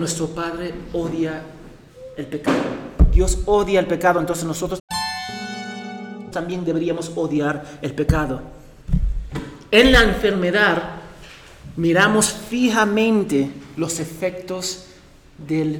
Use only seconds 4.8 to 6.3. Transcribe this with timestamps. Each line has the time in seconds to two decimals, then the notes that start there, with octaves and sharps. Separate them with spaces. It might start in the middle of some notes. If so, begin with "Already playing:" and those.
4.91 F#5 A5 C6
5.29 A#2 G3 G#3